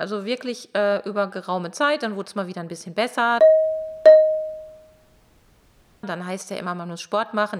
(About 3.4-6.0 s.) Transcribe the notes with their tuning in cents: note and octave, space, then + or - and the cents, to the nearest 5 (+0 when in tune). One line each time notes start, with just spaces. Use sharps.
D#5 +25
D#5 +5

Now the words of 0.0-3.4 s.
Also wirklich äh, über geraume Zeit. Dann wurde es mal wieder ein bisschen besser.